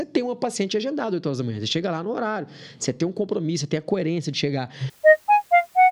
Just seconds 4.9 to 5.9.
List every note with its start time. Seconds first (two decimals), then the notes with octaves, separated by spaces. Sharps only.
5.04 D#5
5.29 G#5
5.52 F5
5.76 F#5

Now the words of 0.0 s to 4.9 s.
você tem uma paciente agendada às 8 horas da manhã. Você chega lá no horário, você tem um compromisso, você tem a coerência de chegar.